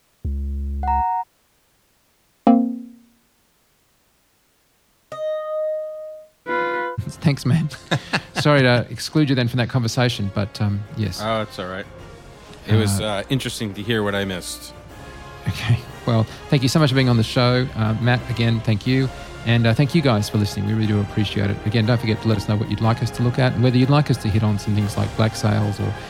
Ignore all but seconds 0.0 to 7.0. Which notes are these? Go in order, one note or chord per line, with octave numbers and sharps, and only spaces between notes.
C#2
F#5 A#5
A#3 C4
D#5
F4 B4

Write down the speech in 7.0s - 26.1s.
Thanks, man. Sorry to exclude you then from that conversation, but um, yes. Oh, it's all right. It was uh, interesting to hear what I missed. Okay. Well, thank you so much for being on the show. Uh, Matt, again, thank you. And uh, thank you guys for listening. We really do appreciate it. Again, don't forget to let us know what you'd like us to look at and whether you'd like us to hit on some things like Black Sails or